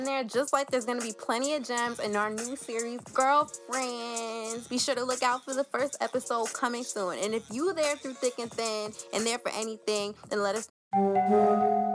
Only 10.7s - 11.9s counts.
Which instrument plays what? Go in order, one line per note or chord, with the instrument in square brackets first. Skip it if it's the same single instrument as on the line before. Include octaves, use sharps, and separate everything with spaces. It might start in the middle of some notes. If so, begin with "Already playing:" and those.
[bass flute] G3 [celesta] G5
[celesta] F#5
[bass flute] G#3
[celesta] F5
F#5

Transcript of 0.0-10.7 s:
there, just like there's gonna be plenty of gems in our new series, Girlfriends. Be sure to look out for the first episode coming soon. And if you there through thick and thin and there for anything, then let us